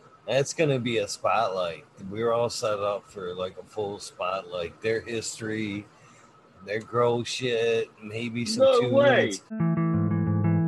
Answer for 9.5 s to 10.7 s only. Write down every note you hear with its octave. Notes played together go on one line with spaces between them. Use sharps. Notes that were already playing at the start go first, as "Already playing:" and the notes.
Already playing: A3
E3
E3
G#2
E3
G#2
E3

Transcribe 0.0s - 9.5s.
that's going to be a spotlight. We're all set up for like a full spotlight. Their history, their grow shit, maybe some No tunes. way.